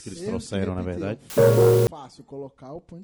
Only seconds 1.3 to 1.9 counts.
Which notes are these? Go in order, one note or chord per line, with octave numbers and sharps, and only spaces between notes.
A#2 G#3 A#4 C#5
F#4 A#4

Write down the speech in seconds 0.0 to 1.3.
que eles trouxeram, na repetiram. verdade.